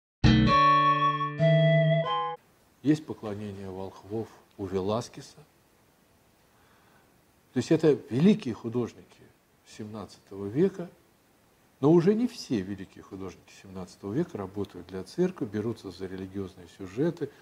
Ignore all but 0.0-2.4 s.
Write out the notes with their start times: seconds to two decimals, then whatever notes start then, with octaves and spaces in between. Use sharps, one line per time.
0.24 B1 D3 A3 D#4
0.47 D3 D4 C#5 C#6
1.39 D#3 E5
2.04 B4 G#5 C6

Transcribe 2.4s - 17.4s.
есть поклонение волхвов у Веласкеса. То есть это великие художники 17 века, но уже не все великие художники 17 века работают для церкви, берутся за религиозные сюжеты.